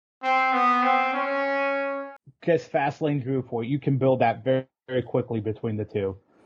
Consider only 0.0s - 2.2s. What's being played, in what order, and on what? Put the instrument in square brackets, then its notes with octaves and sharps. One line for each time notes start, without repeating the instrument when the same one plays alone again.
[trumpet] C4
B3
C4
C#4